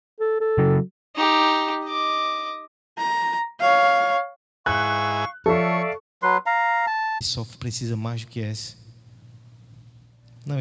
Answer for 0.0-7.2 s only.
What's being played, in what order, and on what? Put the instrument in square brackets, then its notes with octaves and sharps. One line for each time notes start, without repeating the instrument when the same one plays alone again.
[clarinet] A4
A4
[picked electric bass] C#3 F#3
[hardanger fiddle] D#4 G4
D#5 D6
[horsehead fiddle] A#5
C#5 F5
[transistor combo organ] G#2 E4 G#5 [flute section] F5 C#6 [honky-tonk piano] F#6
[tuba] F3 [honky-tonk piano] A4 C#6 [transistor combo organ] C#5 [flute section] D5 E5 F5
[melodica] F#3 B4 C6
F5 A#5
A5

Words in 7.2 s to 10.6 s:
sofre precisa mais do que essa? Não